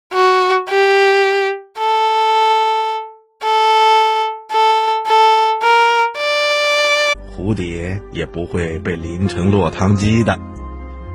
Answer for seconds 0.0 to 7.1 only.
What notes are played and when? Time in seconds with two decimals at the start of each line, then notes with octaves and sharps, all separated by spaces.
0.13 F#4
0.69 G4
1.78 A4
3.43 A4
4.52 A4
5.07 A4
5.63 A#4
6.17 D5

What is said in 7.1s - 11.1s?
蝴蝶也不会被淋成落汤鸡的。